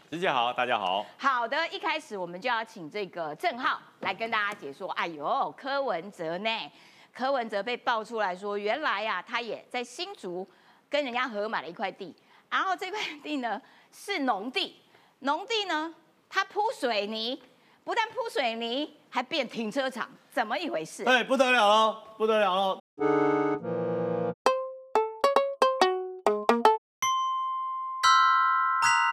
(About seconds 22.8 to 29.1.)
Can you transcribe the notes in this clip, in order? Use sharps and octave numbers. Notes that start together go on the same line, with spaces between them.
D3 D4 D#4 G#4 A4 F#5
A#2 E3 F3 A#3
C5
A4
C#5
C#5
C5
F#4
G#3
A#3
A4
C6 C7
B5 C6 E6 F6 G6 B6
A#5 D#6 F#6 G#6 B6 F7